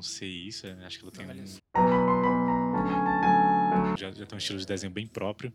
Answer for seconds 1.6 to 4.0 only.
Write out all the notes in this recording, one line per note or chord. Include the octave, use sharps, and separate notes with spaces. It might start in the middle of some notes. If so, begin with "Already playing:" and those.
E2 B2 F#3 B3 A#5
B5
C6
E2 B2 F#3 B3 B5
A#5
D3 F#3 A3 C#4 A5
G#5
A5
D3 F#3 A3 C#4 G#5
D3 F#3 A3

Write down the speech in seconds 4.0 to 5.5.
já, já tem um estilo de desenho bem próprio.